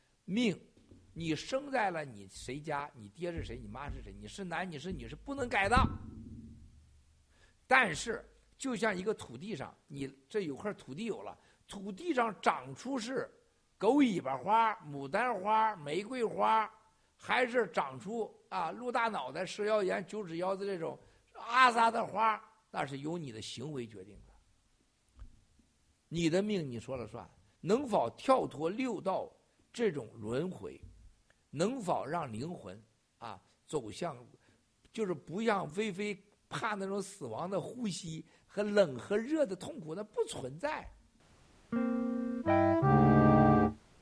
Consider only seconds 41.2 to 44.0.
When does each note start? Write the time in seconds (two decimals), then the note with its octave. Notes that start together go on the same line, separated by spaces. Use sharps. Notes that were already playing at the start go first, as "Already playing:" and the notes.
41.72 A#3 C4
42.46 G2 E4 D#5 G5
42.82 D2 G#2 C#3 G4